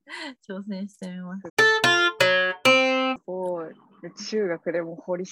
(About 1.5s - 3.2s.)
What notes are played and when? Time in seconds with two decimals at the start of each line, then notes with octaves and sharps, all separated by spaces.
1.59 A4
1.84 F4
2.20 F#3
2.65 C4